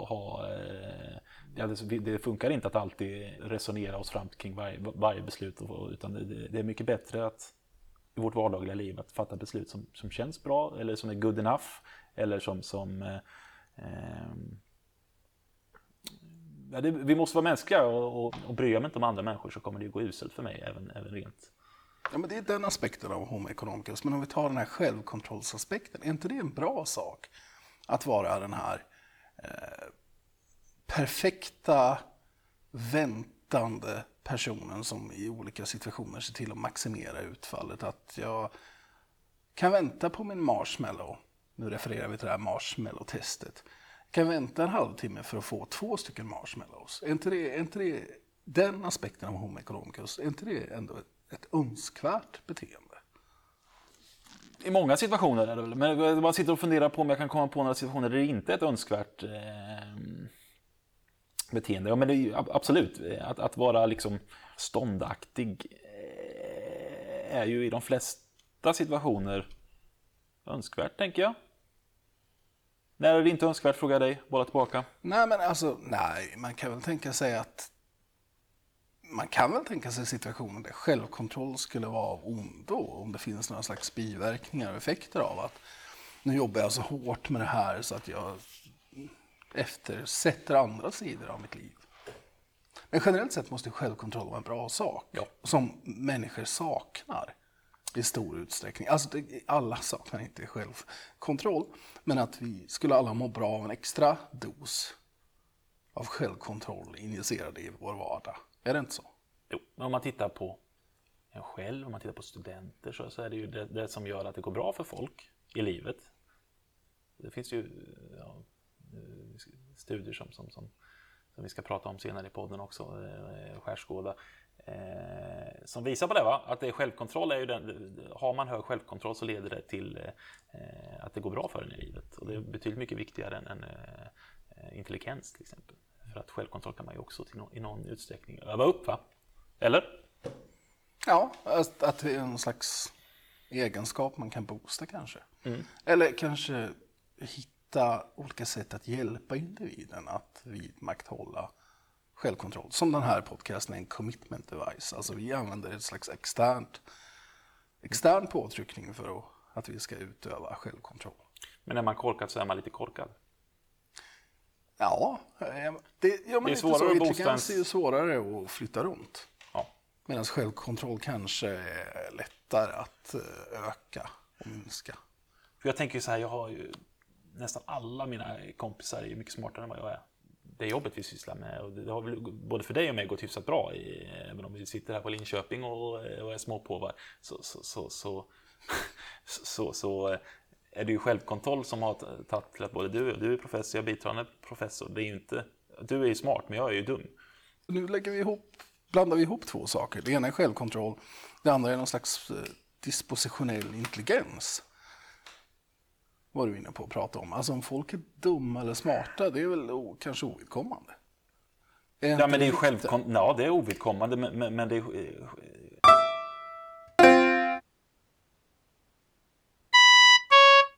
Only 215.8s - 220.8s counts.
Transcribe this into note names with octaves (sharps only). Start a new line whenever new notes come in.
E5 D6
C4 F4
B5
C#5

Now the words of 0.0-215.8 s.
ha eh, ja, det, det funkar inte att alltid resonera oss fram kring varje, varje beslut. och- Utan det, det är mycket bättre att i vårt vardagliga liv att fatta beslut som, som känns bra eller som är good enough. Eller som... som eh, ehm, ja, det, vi måste vara mänskliga och, och, och bryr jag mig inte om andra människor så kommer det ju gå uselt för mig även, även rent. Ja, men det är den aspekten av Homo economicus. Men om vi tar den här självkontrollsaspekten, är inte det en bra sak? Att vara den här eh, perfekta, väntande personen som i olika situationer ser till att maximera utfallet. Att jag kan vänta på min marshmallow. Nu refererar vi till det här marshmallow-testet. Kan vänta en halvtimme för att få två stycken marshmallows. Är inte det, är inte det den aspekten av Homo economicus, är inte det ändå ett, ett önskvärt beteende? I många situationer är det väl, men jag sitter och funderar på om jag kan komma på några situationer där det inte är ett önskvärt eh, beteende. Ja, men det är ju absolut, eh, att, att vara liksom ståndaktig eh, är ju i de flesta situationer önskvärt, tänker jag. När är det inte önskvärt, frågar jag dig, bolla tillbaka. Nej, men alltså, nej, man kan väl tänka sig att man kan väl tänka sig situationer där självkontroll skulle vara av ondo, om det finns några slags biverkningar och effekter av att nu jobbar jag så hårt med det här så att jag eftersätter andra sidor av mitt liv. Men generellt sett måste självkontroll vara en bra sak, Ja. som människor saknar i stor utsträckning. Alltså, det, alla saknar inte självkontroll, men att vi skulle alla må bra av en extra dos av självkontroll injicerad i vår vardag. Är det inte så? Jo, men om man tittar på en själv, om man tittar på studenter, så, så är det ju det, det som gör att det går bra för folk i livet. Det finns ju ja, eh, studier som, som, som, som vi ska prata om senare i podden också, eh, skärskåda, eh, som visar på det. Va? Att det är självkontroll är ju den, har man hög självkontroll så leder det till eh, att det går bra för en i livet. Och det är betydligt mycket viktigare än, än eh, intelligens till exempel. För att självkontroll kan man ju också no i någon utsträckning öva upp. Va? Eller? Ja, att, att det är en slags egenskap man kan boosta kanske. Mm. Eller kanske hitta olika sätt att hjälpa individen att vidmakthålla självkontroll. Som den här podcasten är en commitment device. Alltså vi använder ett slags externt, extern påtryckning för att, vi ska utöva självkontroll. Men när man korkad så är man lite korkad? Ja, eh, det, men det är svårare så. Intelligens är ju svårare att flytta runt. Ja. Medan självkontroll kanske är lättare att eh, öka och minska. För jag tänker så här, jag har ju nästan alla mina kompisar är mycket smartare än vad jag är. Det jobbet vi sysslar med, och det har väl både för dig och mig gått hyfsat bra, i, även om vi sitter här på Linköping och, och är småpåvar, så, så, så, så, så, så eh, är det ju självkontroll som har tagit till att både du och du är professor, jag är biträdande professor. Det är ju inte, du är ju smart, men jag är ju dum. Nu lägger vi ihop, blandar vi ihop två saker. Det ena är självkontroll, det andra är någon slags eh, dispositionell intelligens. Var du inne på att prata om. Alltså om folk är dumma eller smarta, det är väl o, kanske ovidkommande. ja, men det är självkon- ja, det är ovidkommande, men, men det är,